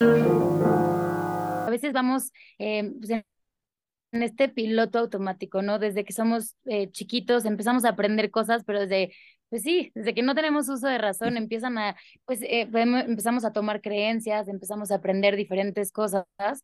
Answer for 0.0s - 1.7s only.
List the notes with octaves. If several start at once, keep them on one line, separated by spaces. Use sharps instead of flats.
G#1 A#3
G#2 F3
G#1
G#2 F3